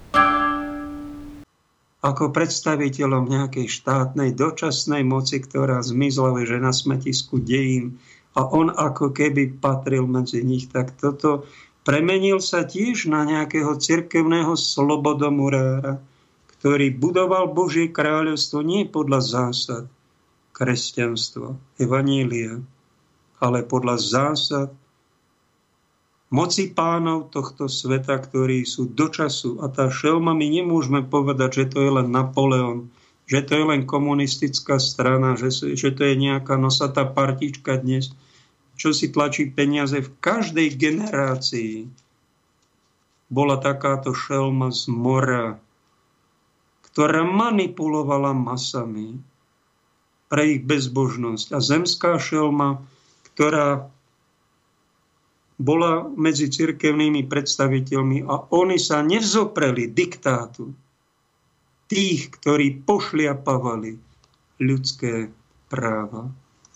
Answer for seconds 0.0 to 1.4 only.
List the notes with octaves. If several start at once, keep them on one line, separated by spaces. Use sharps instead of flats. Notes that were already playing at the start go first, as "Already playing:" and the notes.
D4 F5 G5 D6 E6 G#6